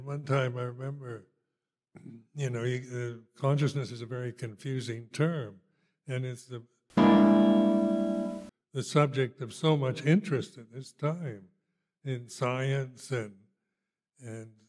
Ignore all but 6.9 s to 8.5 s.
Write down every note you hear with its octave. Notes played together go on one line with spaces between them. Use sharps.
G3 G#3 A#3 D4 E4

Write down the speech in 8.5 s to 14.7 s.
the subject of so much interest at this time in science and and